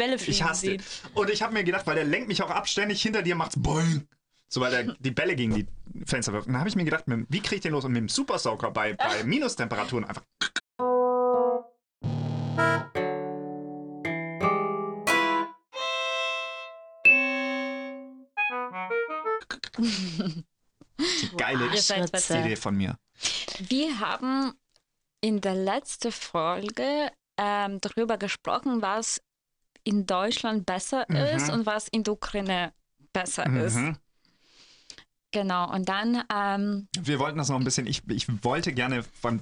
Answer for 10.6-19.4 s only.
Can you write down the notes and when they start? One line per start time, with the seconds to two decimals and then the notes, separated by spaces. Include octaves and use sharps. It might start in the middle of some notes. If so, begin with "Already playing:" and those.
10.79 B3
11.33 A#3
12.04 A2 D3 A#3
12.58 E4 A#4
12.95 D3 F#3
14.05 E3 C7
14.41 G3 G#3 G4 D6
15.07 E4 F4 B4 C#6 B6 D#7
15.74 C5 E5
17.05 C4 C#5 E7
18.37 G#5
18.51 B3
18.73 F#3
18.90 A#4
19.09 D#4
19.25 A4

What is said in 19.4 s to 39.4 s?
Die geile Schwitze. Idee von mir. Wir haben in der letzten Folge ähm, darüber gesprochen, was in Deutschland besser ist und was in der Ukraine besser ist. Genau, und dann, ähm, Wir wollten das noch ein bisschen, ich, ich wollte gerne von,